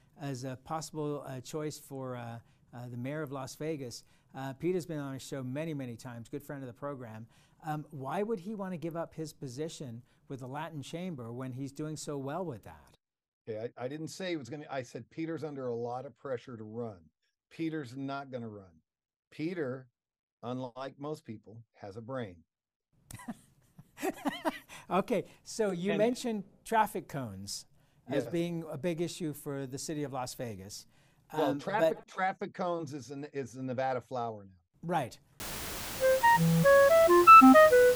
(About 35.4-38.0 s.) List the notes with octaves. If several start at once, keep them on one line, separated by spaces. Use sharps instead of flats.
C5
A#5
E3
C#5
E5
F4
E6
C4
D#5
B4